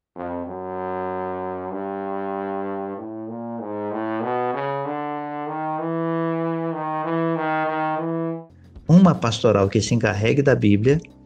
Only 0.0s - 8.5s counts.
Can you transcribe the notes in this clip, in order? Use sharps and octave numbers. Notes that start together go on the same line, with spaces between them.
F2
F#2
G2
A2
A#2
G#2
A2
B2
C#3
D3
D#3
E3
D#3
E3
D#3
D#3
E3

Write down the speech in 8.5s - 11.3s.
uma pastoral que se encarregue da Bíblia,